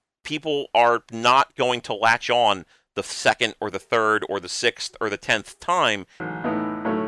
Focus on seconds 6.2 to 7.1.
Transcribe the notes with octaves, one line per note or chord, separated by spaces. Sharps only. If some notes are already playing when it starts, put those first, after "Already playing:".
Already playing: A1 G#2 F#3
A2 E3 B3 D#4
A2 F#3 A3 C#4